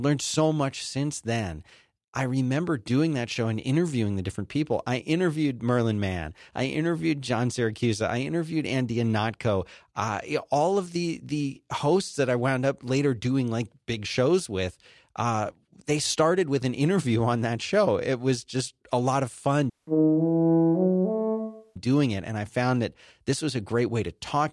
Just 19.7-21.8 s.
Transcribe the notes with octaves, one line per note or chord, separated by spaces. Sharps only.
D#3
E3
F#3
A3